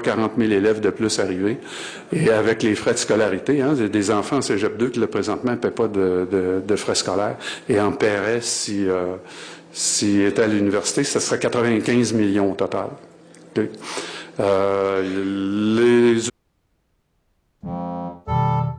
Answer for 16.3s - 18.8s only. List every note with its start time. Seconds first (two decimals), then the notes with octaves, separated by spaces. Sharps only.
17.63 F2 F3 G#3
18.27 F2 B2 D#3 G3 A4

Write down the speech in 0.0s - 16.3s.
40 000 élèves de plus arriver. Et avec les frais de scolarité, hein, des enfants en cégep 2 qui, là, présentement, ne paient pas de, frais scolaires et en paieraient si, euh, s'ils étaient à l'université, ce serait 95 millions au total. Euh, les